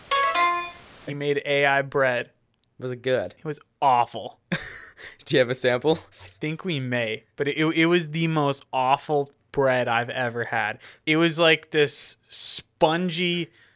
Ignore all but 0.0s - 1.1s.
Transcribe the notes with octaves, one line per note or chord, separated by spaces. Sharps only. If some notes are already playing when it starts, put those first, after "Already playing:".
C#5
E5
F4